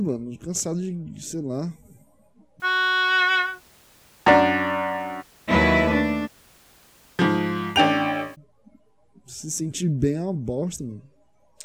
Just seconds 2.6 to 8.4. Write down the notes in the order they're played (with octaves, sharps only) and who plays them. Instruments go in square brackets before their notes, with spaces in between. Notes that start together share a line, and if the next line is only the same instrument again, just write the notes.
[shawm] F#4
[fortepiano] F#2 D4
[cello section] D#2 F#3 E4 B4
A3 D4
[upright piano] G#2 F3
A1 D4 G5 F7